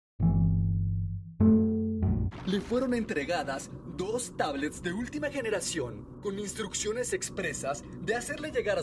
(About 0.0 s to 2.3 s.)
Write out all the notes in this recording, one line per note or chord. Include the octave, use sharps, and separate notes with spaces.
G1 E3
F#2 A3
A#1 F#2